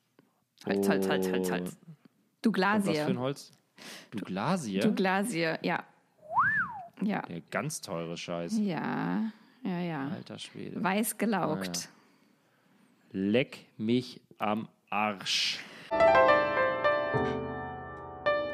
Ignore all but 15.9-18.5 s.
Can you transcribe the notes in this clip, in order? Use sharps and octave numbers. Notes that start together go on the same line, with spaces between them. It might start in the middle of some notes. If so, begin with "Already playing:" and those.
Already playing: C2 D5 E5 A5
E5
G5
C5 E5
D5
C5
D5
E2 C3 A3
D5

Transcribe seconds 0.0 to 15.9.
Holz, Holz, Holz, Holz, Holz. Du Und was für ein. Holz? Du Glasier? Du Glasier, ja. Ja. Der ganz teure Scheiß. Ja, ja, ja. Alter Schwede. Weiß gelaugt. Leck mich am Arsch.